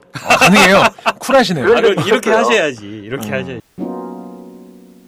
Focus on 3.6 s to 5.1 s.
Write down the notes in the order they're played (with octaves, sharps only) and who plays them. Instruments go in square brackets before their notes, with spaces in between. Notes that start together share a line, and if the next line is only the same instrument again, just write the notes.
[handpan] F#3 A#3 B3 C#4 D#4 F4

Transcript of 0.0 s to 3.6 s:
아, 가능해요. 쿨하시네요. 그런 아, 그럼 이렇게 있었어요. 하셔야지. 이렇게 하셔야지.